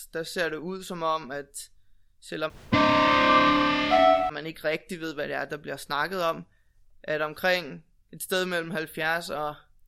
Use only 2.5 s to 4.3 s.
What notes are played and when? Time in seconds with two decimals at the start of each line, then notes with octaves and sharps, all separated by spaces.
2.73 D4 C5 D#5 D6
3.91 E5 F#5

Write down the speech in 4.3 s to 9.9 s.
man ikke rigtig ved, hvad det er, der bliver snakket om, at omkring et sted mellem 70 og